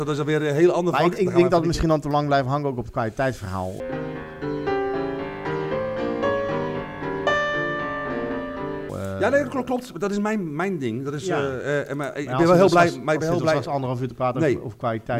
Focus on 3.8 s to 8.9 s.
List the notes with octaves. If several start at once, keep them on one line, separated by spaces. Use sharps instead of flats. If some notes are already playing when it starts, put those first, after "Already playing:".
Already playing: E2 C5
C3 D#3
D#2
D3 G3
F#2 G4
C#3 E3
G1
G2 D#3 G3
A2 C5
F3 A#3 D4
G#2 C#5
D#3 G3 B3
G1
F#2 D#3 G3
D#2 D5
D3 F3
F#1
E2 C3 F3 A#3
F2
D3 G3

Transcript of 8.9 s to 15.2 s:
eh. Ja, nee, dat klopt, klopt. Dat is mijn, mijn ding. Dat is, Ja. eh, eh, maar ik ben als wel we heel er blij. straks- Maar ik als ben heel er blij. anderhalf uur te praten Nee. over, over kwaliteit.